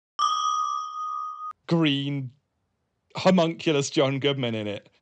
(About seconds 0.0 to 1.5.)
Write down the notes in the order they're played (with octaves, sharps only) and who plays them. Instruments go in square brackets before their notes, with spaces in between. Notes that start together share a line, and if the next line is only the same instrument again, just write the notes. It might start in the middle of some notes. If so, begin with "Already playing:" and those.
[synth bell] D6 D#6